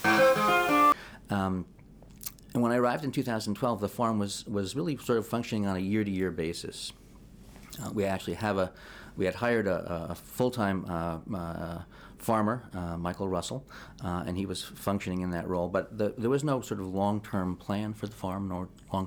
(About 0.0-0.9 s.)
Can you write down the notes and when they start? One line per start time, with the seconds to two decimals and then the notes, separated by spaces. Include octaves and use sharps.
0.04 G#2
0.18 C4
0.36 G#3
0.48 F4
0.69 D4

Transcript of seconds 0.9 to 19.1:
Um, and when I arrived in 2012, the farm was was really sort of functioning on a year to year basis. Uh, we actually have a we had hired a, a full time farmer, uh, Michael Russell, uh, and he was functioning in that role. But the, there was no sort of long term plan for the farm nor long